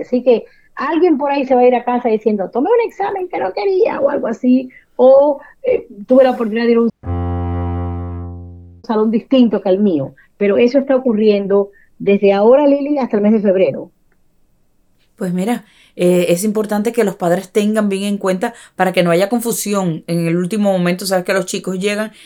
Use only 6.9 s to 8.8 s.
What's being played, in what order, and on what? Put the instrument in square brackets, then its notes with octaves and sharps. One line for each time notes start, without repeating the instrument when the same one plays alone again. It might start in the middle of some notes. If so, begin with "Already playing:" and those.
[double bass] F2